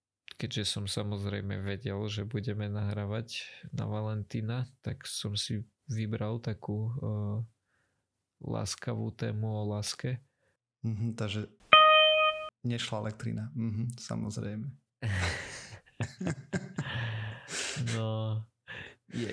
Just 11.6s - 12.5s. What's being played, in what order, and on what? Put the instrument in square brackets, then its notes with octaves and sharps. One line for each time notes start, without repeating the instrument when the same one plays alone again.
[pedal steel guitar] D#5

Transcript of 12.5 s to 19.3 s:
nešla elektrina. Mm-hmm, samozrejme. no, ja,